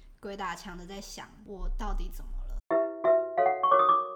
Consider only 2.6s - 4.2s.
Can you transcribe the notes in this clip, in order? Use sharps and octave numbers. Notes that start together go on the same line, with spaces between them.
E4 G4 B4 E5
F#4 B4 E5
F#4 A4 C#5 F5
F#5
C#6
F#4 A#4 C#5 D6
D#6
D6